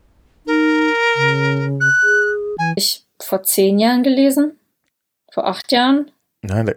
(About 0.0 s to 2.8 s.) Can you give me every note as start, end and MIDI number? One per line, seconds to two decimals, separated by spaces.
0.47 0.89 63
0.47 1.63 70
1.16 1.88 49
1.80 2.29 90
2.03 2.58 68
2.58 2.72 52
2.58 2.70 80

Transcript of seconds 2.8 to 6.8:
ich vor zehn Jahren gelesen. Vor acht Jahren. Nein,